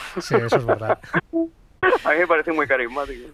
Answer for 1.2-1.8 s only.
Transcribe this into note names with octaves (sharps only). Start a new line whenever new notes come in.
E4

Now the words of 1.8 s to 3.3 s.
A mí me parece muy carismático.